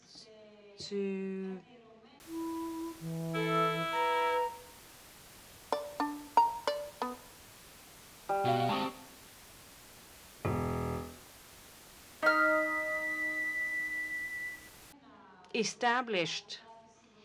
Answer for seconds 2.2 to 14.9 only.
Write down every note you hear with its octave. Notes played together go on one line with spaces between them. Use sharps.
E4
E3
E4 A4
B4 A#5
D5
D4
A#5
D5
B3
G3
B2 F#4 F5
G#3 C4 A5 C#6 D#6
E1
D#4 F6 B6